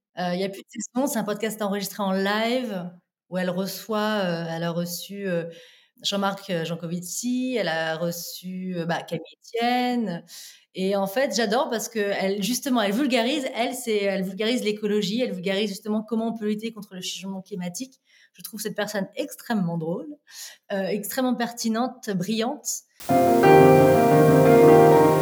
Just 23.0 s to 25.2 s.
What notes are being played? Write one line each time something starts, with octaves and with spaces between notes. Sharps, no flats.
C3 F4
A#3
D#3 G4
C3
C3
A#3
D#3
C3
A#3 F4
D#3
G4
A#3
A#4
D#3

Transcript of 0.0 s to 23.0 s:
Il n'y a plus de saison. C'est un podcast enregistré en live où elle reçoit, euh, elle a reçu euh, Jean-Marc euh, Jancovici, elle a reçu bah, Camille Etienne. Et en fait, j'adore parce que elle, justement, elle vulgarise, elle, c'est, elle vulgarise l'écologie, elle vulgarise justement comment on peut lutter contre le changement climatique. Je trouve cette personne extrêmement drôle, euh, extrêmement pertinente, brillante.